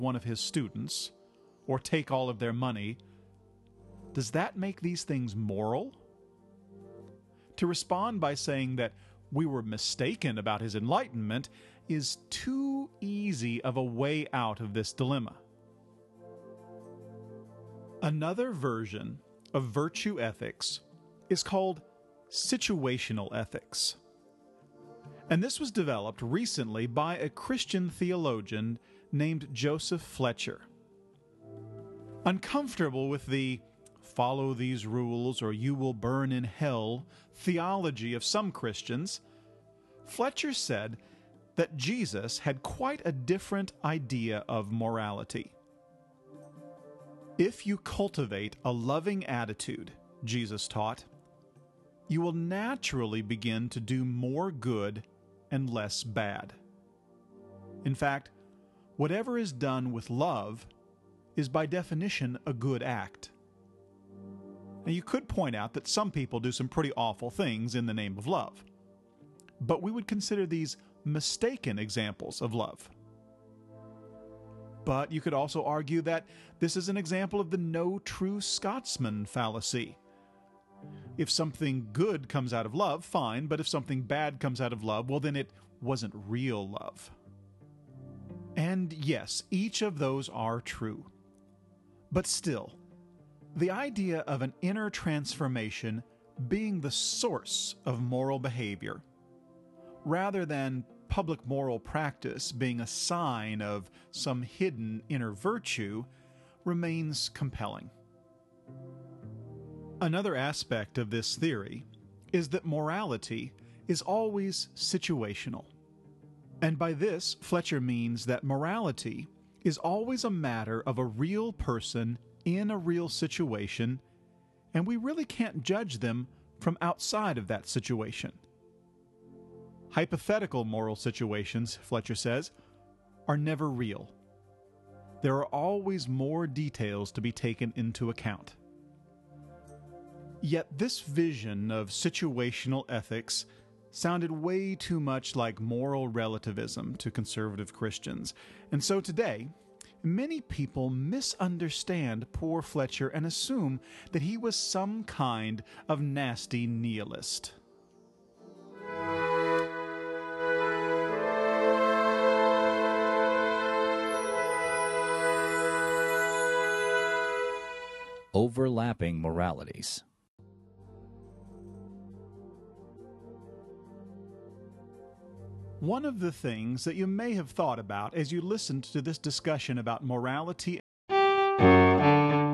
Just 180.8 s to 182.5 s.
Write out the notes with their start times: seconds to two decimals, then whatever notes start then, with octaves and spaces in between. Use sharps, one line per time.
181.11 G4
181.59 F#2
182.02 D3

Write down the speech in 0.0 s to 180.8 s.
one of his students or take all of their money, does that make these things moral? To respond by saying that we were mistaken about his enlightenment is too easy of a way out of this dilemma. Another version of virtue ethics is called situational ethics and this was developed recently by a Christian theologian named Joseph Fletcher. Uncomfortable with the follow these rules or you will burn in hell theology of some Christians, Fletcher said that Jesus had quite a different idea of morality. If you cultivate a loving attitude, Jesus taught, you will naturally begin to do more good and less bad. In fact, whatever is done with love is by definition a good act. Now, you could point out that some people do some pretty awful things in the name of love, but we would consider these mistaken examples of love. But you could also argue that this is an example of the no true Scotsman fallacy. If something good comes out of love, fine, but if something bad comes out of love, well, then it wasn't real love. And yes, each of those are true. But still, the idea of an inner transformation being the source of moral behavior, rather than public moral practice being a sign of some hidden inner virtue, remains compelling. Another aspect of this theory is that morality is always situational. And by this, Fletcher means that morality is always a matter of a real person in a real situation, and we really can't judge them from outside of that situation. Hypothetical moral situations, Fletcher says, are never real. There are always more details to be taken into account. Yet this vision of situational ethics sounded way too much like moral relativism to conservative Christians, and so today, many people misunderstand poor Fletcher and assume that he was some kind of nasty nihilist. Overlapping moralities. One of the things that you may have thought about as you listened to this discussion about morality